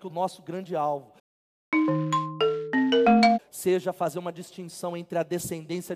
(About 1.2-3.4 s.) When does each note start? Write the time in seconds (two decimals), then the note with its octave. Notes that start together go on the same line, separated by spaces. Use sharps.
1.73 D#4
1.88 D#3
2.13 C6
2.41 A4
2.73 C4
2.92 A#4
3.07 A3
3.23 F5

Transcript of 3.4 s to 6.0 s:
seja fazer uma distinção entre a descendência